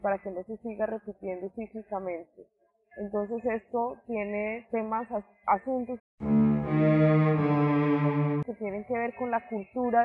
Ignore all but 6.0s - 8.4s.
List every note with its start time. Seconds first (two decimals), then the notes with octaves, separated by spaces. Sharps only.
6.21 D2
6.68 D#3
7.39 D3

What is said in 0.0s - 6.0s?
para que no se siga repitiendo físicamente. Entonces esto tiene temas, asuntos